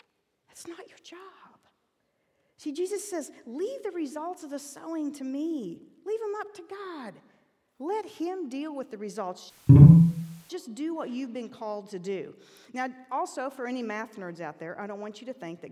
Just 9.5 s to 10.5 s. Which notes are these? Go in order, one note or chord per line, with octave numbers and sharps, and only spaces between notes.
C#3
D3
E3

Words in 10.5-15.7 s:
Just do what you've been called to do. Now, also, for any math nerds out there, I don't want you to think that